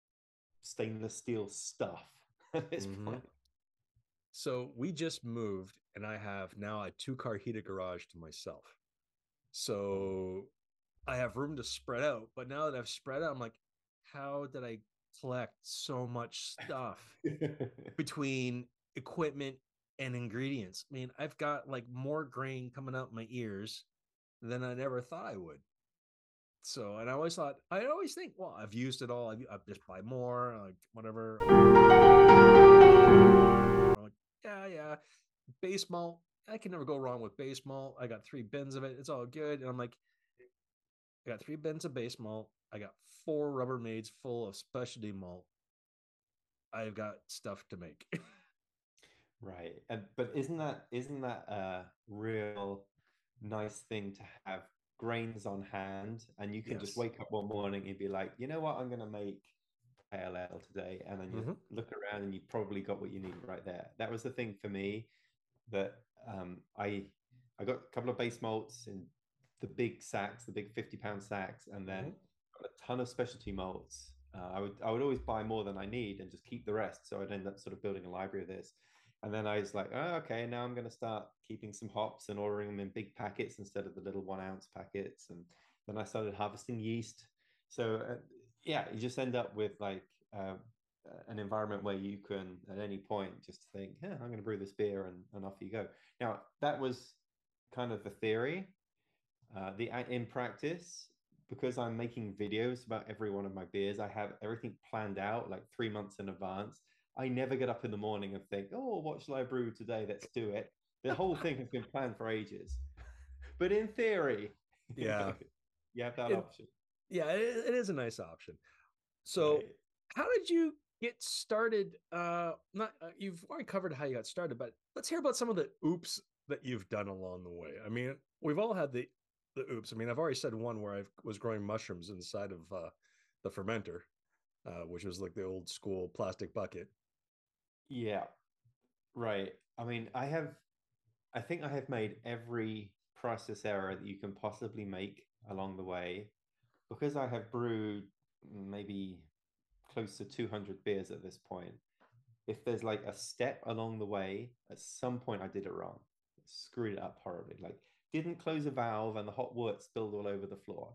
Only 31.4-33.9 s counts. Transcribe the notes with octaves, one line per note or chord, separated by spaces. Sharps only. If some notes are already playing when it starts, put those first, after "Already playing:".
Already playing: A#4 A#5
A#2 G3 G4 G5
A#4 A#5
F#5
G4 G5
A#2 G3 A#4 A#5
G4 G5
F#4 F#5
A#2 G3